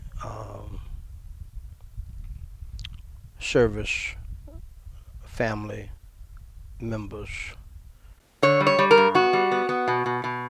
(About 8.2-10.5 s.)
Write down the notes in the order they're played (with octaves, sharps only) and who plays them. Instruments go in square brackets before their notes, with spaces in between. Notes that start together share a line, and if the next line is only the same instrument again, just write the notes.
[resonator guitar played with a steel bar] D3 C#5
G3
C#5
G3
A#4
G2
B3 F#4
G3
B3
B3
B2
B2
B2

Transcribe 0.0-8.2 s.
um, service family members